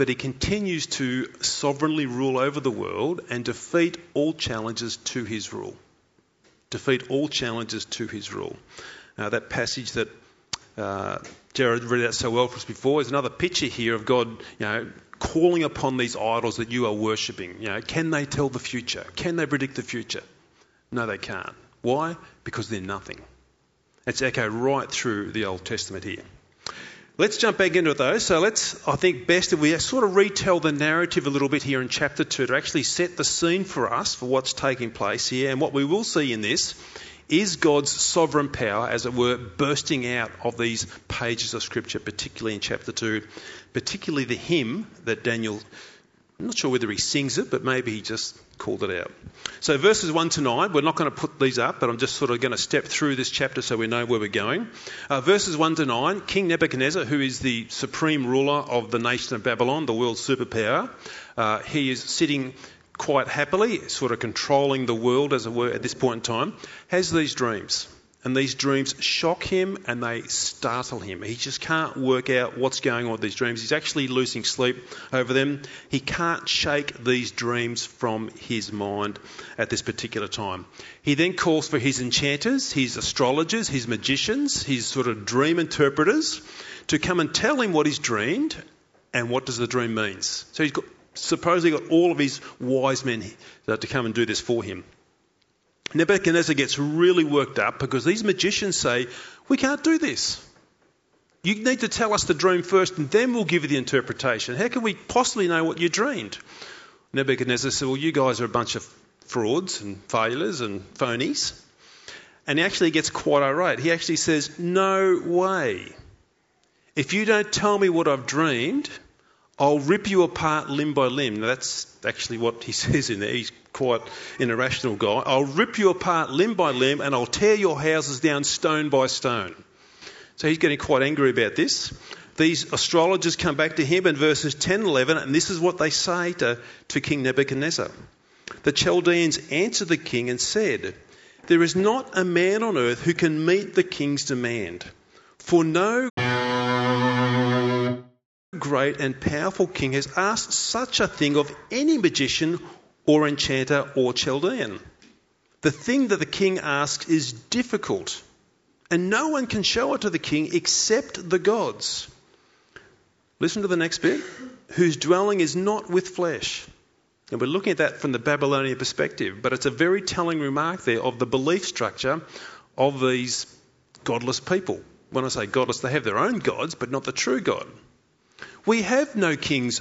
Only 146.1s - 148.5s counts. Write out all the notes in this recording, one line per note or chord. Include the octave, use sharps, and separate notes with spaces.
B2